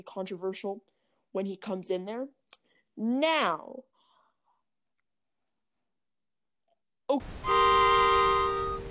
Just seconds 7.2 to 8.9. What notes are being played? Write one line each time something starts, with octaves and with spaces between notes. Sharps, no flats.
G4 A#4 C6 D#6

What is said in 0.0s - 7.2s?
controversial when he comes in there. Now, oh,